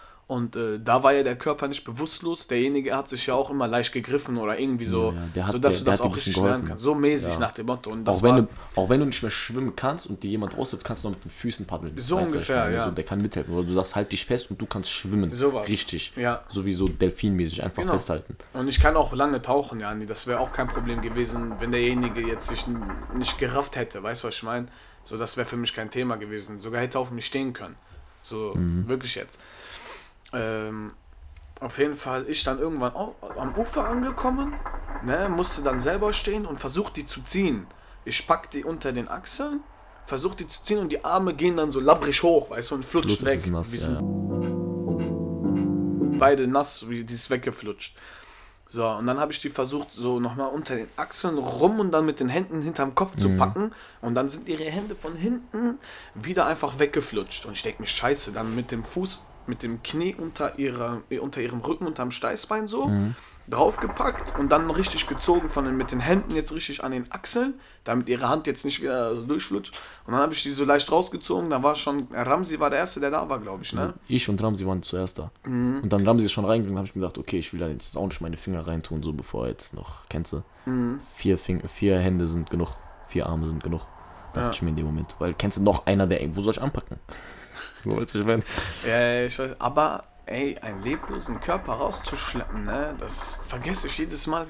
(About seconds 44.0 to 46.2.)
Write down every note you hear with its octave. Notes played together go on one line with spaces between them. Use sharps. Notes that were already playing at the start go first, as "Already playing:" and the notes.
Already playing: G1 G2 E3
G2 F3 B3 D4
F2 E3 A3
G2 D3 F3
D3 F3 C4